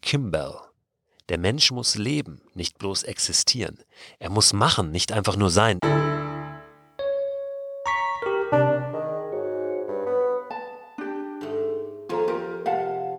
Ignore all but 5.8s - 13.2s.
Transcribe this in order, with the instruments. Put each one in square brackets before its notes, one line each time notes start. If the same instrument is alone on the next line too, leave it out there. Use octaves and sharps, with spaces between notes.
[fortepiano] D2 E4 A4
[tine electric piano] C#5
A#5 C#6 B6
G4 A#4
[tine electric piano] C3 [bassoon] D4
[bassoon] D#3 [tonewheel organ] G#4
[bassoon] G#2 [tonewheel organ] F#4 C#5
[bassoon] G2 [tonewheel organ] C#5
[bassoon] B3
[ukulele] A5
D4 G4
[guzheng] G#2 A3
[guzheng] F2 G#5 [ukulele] F4 C5 A#5
[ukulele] F4 A#4 [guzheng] G4
[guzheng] C3 [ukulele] F5 F#5 A5